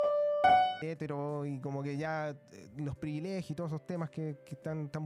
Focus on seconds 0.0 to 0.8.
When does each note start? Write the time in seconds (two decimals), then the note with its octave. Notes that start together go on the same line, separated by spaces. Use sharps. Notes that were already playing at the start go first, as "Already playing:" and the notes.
Already playing: D5
0.44 F#5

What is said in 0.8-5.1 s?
Hetero, y como que ya eh, los privilegios y todos esos temas que, están tan